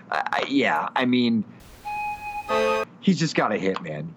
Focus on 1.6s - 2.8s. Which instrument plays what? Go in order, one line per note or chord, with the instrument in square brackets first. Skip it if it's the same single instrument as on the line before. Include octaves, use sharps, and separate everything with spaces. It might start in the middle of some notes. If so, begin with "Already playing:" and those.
[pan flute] G#5
[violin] A3 D#6 [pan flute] C5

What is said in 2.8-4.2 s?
he's just got a hit, man.